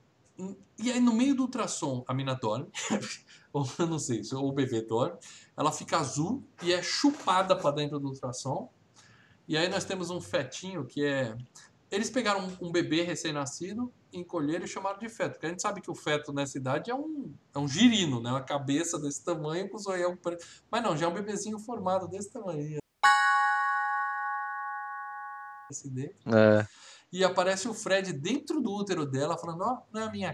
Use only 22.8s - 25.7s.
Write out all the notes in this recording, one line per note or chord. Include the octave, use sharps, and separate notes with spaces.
G#5 C#6 F#6 G#6 A#6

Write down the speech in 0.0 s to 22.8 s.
E aí, no meio do ultrassom, a mina dorme. ou eu não sei, ou o bebê dorme. Ela fica azul e é chupada pra dentro do ultrassom. E aí nós temos um fetinho que é. Eles pegaram um, um bebê recém-nascido, encolheram e chamaram de feto. Porque a gente sabe que o feto nessa idade é um, é um girino, né? Uma cabeça desse tamanho com o zoião preto. Mas não, já é um bebezinho formado desse tamanho,